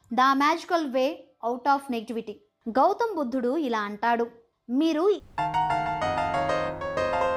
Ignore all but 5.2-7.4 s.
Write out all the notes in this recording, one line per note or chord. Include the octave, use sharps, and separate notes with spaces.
D#3 F5 A5
F#5 A#5
D#3 F5 A5
F5 A5
F2 D#5 F#5
F5 A5
D#3 C#5 F5
C5 D#5
F2
C#5
F2 C5 D#5
F5 A5
C5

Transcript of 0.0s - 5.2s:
the magical way out of negativity Gautam బుద్ధుడు ఇలా అంటాడు. మీరు